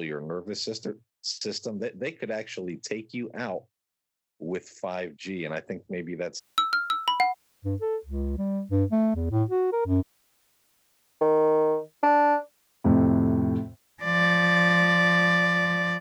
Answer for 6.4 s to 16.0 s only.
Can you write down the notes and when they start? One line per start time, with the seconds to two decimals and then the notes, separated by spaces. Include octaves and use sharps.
6.58 E6
6.73 F6
6.90 E6
7.08 B5
7.20 F#5
7.65 G2
7.81 A4
8.05 C#2
8.38 G3
8.71 G2
8.92 A3
9.15 E2
9.31 A2
9.50 F#4
9.72 A#4
9.86 F#2
11.21 D#3
12.03 D4
12.84 F2 A2 C3
14.03 F3 D5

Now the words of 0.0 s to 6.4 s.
your nervous system. System that they could actually take you out with 5G, and I think maybe that's